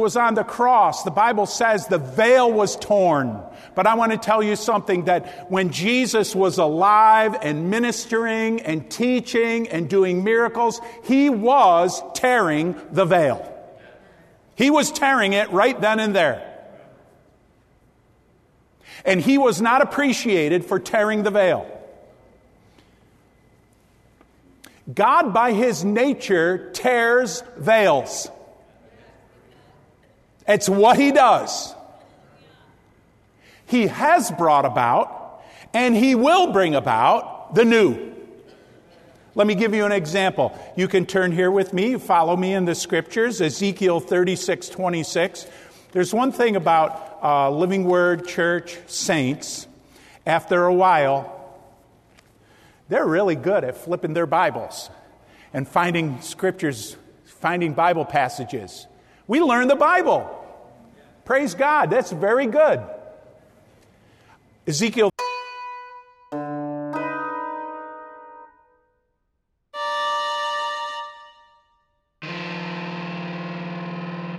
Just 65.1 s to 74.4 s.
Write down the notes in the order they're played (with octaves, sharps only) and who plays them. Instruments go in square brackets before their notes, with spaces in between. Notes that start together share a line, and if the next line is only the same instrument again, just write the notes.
[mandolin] B4
[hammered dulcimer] D3
D#4 B4
[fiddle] D5 A#5
[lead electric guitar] D#3 F3